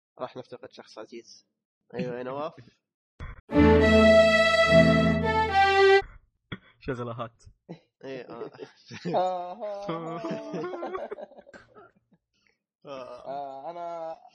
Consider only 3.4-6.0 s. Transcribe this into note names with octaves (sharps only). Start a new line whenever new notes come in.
E2 E3 A3 D4
E5
E2 C3 E3 A3
A4
G4